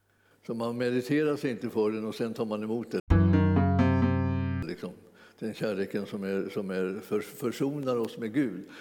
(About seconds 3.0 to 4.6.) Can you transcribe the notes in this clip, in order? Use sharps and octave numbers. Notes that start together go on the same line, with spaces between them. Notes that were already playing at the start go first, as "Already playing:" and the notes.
F#2 E3
D#3
C#3
C3
C3